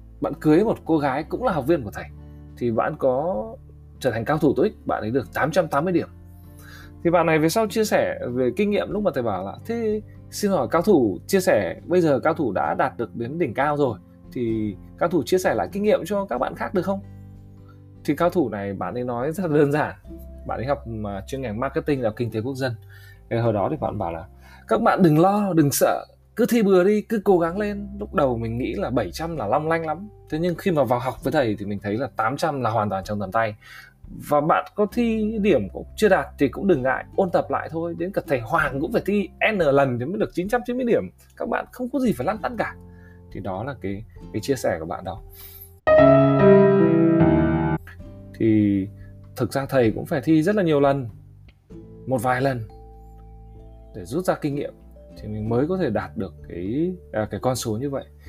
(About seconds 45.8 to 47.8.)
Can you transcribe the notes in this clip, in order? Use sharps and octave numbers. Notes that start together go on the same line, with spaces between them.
D#5
C#3 E5
G3 D#5
E3
D#2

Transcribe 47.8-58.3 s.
Thì thực ra thầy cũng phải thi rất là nhiều lần. Một vài lần. Để rút ra kinh nghiệm thì mình mới có thể đạt được cái à, cái con số như vậy.